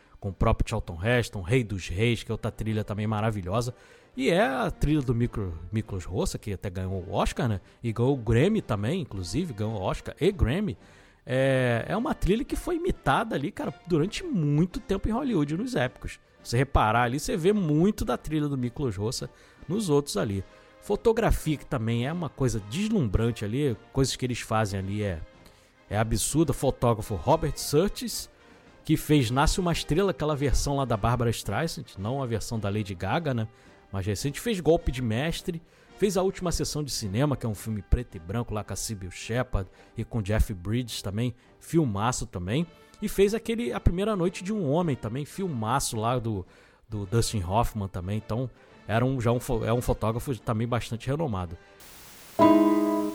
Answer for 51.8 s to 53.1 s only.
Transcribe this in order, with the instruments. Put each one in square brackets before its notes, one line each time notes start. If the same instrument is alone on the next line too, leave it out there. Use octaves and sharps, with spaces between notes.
[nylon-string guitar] G#3 D#4 [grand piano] E4 B5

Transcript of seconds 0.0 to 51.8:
com o próprio Charlton Heston, Rei dos Reis, que é outra trilha também maravilhosa. E é a trilha do Miklo, Miklos Rossa, que até ganhou o Oscar, né? E ganhou o Grammy também, inclusive, ganhou o Oscar e Grammy. É, é uma trilha que foi imitada ali, cara, durante muito tempo em Hollywood, nos épicos. Você reparar ali, você vê muito da trilha do Miklos Rossa nos outros ali. Fotografia que também é uma coisa deslumbrante ali, coisas que eles fazem ali é, é absurda. Fotógrafo Robert Surtees, que fez Nasce uma Estrela, aquela versão lá da Barbara Streisand, não a versão da Lady Gaga, né? Mais recente, fez Golpe de Mestre, fez a última sessão de cinema, que é um filme preto e branco lá com a Sybil Shepard e com Jeff Bridges também, filmaço também. E fez aquele A Primeira Noite de um Homem também, filmaço lá do, do Dustin Hoffman também. Então, era um, já um, é um fotógrafo também bastante renomado.